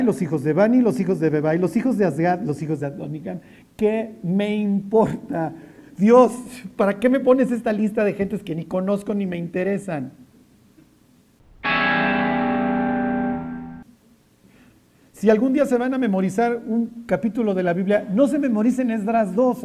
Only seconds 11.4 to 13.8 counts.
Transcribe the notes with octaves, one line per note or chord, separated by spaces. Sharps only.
E2 G3 C#4 E5 G#5